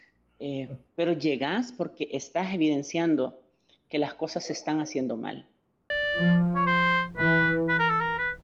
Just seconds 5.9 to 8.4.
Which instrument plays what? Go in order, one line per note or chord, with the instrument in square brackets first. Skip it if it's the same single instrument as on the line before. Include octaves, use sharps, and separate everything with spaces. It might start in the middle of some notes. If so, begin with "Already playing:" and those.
Already playing: [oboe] D5
[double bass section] F3
[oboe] C#5
C5
[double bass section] E3 [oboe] B4
[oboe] B4
A#4
A4
A#4
B4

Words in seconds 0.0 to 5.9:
Eh, pero llegas porque estás evidenciando que las cosas se están haciendo mal